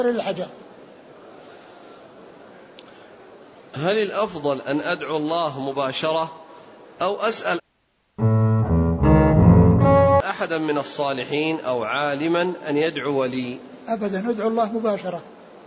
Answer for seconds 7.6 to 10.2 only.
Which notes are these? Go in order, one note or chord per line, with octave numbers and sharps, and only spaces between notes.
A2
E2
C#2 D#3
A1 F2
F#2 C#4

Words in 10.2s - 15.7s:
أحدا من الصالحين أو عالما أن يدعو لي؟ أبدا ادعو الله مباشرة.